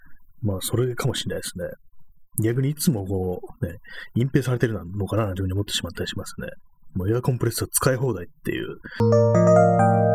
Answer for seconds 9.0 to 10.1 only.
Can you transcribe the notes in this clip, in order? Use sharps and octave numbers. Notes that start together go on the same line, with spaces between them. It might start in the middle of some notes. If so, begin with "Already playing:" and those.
Already playing: A2 A#4
D5
F3 D#5
D#5
F5
A2 G5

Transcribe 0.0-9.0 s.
まあ、それかもしれないですね。逆にいつもこう、ね、隠蔽されてるのかなというふうに思ってしまったりしますね。もうエアコンプレッサー使い放題っていう